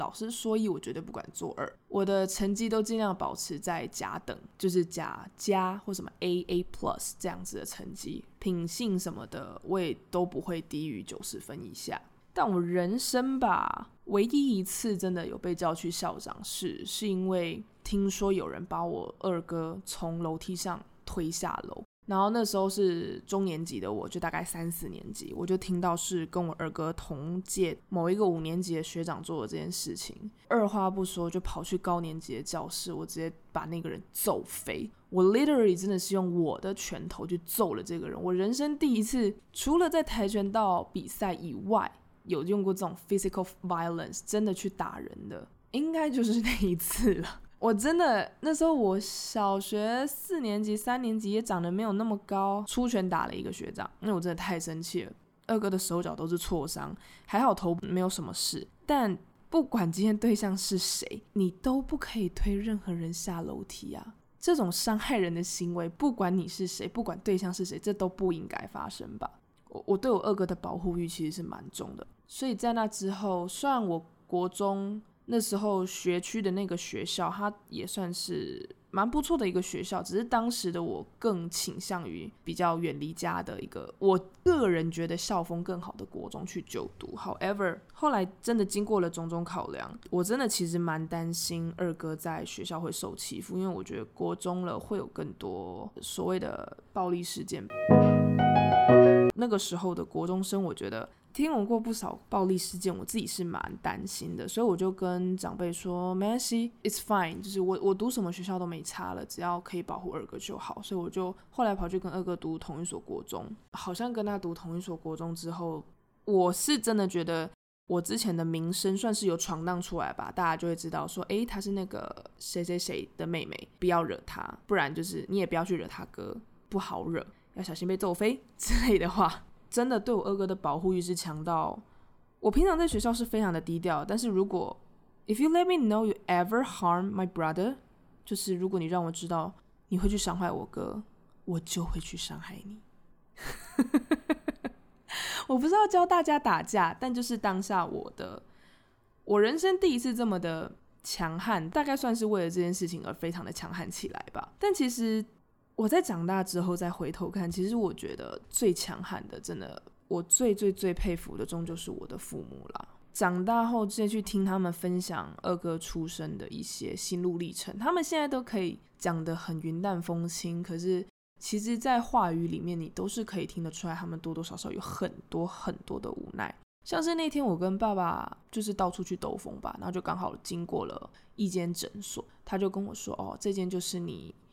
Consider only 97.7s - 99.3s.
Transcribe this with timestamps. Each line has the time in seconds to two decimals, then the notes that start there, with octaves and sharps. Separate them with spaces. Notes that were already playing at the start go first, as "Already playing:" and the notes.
Already playing: D#5
97.89 G#2 D#3 G#3 B3
98.39 F#5
98.55 G#5
98.72 F#5
98.88 B2 B3 F#4 D#5
99.06 C#5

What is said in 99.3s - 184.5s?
那个时候的国中生，我觉得。听闻过不少暴力事件，我自己是蛮担心的，所以我就跟长辈说，没关系，it's fine，就是我我读什么学校都没差了，只要可以保护二哥就好。所以我就后来跑去跟二哥读同一所国中，好像跟他读同一所国中之后，我是真的觉得我之前的名声算是有闯荡出来吧，大家就会知道说，诶，她是那个谁谁谁的妹妹，不要惹她，不然就是你也不要去惹他哥，不好惹，要小心被揍飞 之类的话。真的对我二哥的保护欲是强到，我平常在学校是非常的低调，但是如果 if you let me know you ever harm my brother，就是如果你让我知道你会去伤害我哥，我就会去伤害你。我不是要教大家打架，但就是当下我的，我人生第一次这么的强悍，大概算是为了这件事情而非常的强悍起来吧。但其实我在长大之后再回头看，其实我觉得最强悍的，真的，我最最最佩服的，终究是我的父母啦。长大后再去听他们分享二哥出生的一些心路历程，他们现在都可以讲得很云淡风轻，可是。其实，在话语里面，你都是可以听得出来，他们多多少少有很多很多的无奈。像是那天我跟爸爸就是到处去兜风吧，然后就刚好经过了一间诊所，他就跟我说：“哦，这间就是你